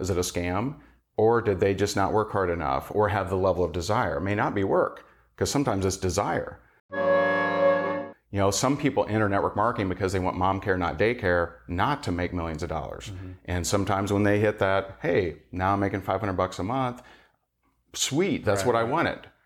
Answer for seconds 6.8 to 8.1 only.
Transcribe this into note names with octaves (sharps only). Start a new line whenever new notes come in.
G2 F3 A#3 C#5